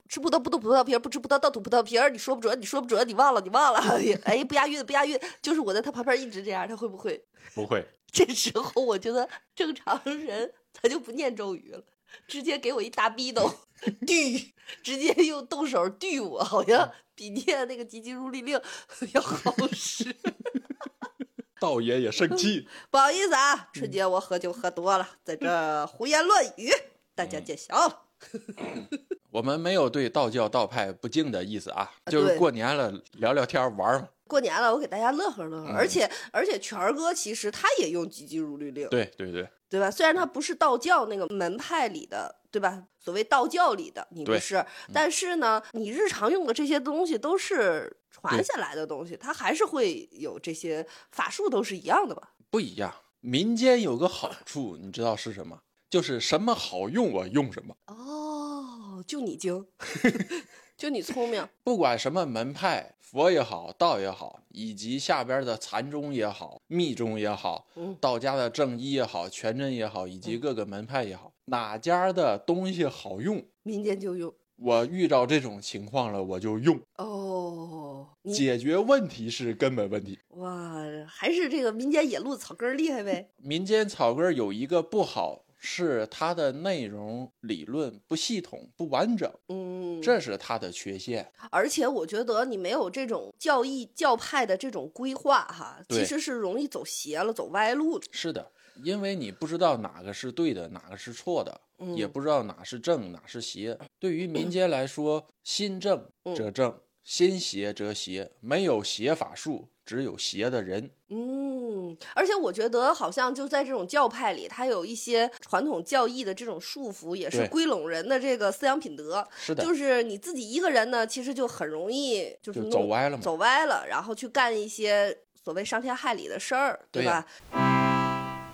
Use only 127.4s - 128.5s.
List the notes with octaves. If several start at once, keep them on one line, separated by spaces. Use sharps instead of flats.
C3 G3 C4 E4 G4